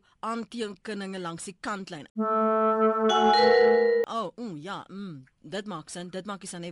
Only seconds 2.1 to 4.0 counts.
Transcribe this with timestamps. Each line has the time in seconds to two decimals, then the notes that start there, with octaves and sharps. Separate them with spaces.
2.16 A3
3.09 F#4 F#5 G#5
3.33 A#4 B4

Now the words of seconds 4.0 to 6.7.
O, oh, mm, ja, mm, dit maak sin. Dit maak sin.